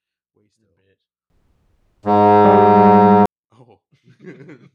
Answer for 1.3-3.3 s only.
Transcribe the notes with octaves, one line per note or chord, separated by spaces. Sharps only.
G#2
G3